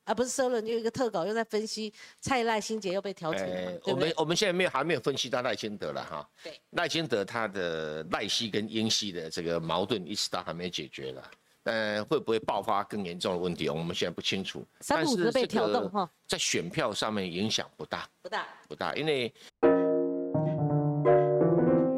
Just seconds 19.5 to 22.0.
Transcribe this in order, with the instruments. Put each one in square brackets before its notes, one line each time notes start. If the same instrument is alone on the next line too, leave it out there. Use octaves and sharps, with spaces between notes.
[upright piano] F3 [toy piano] C#4 F4 A#4 D#5
[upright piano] D#3
D#3
D3
D3
[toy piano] F#4 A#4 D5 F5
[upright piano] E3
F3
B3
C4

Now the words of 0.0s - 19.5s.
啊，不是社论，又一个特稿又在分析蔡赖新杰又被调停了？我们我们现在没有还没有分析到赖清德了哈。对，赖清德他的赖系跟英系的这个矛盾一直到还没解决了。呃，会不会爆发更严重的问题？我们现在不清楚。三不五时被挑动哈，在选票上面影响不大，不大，不大，因为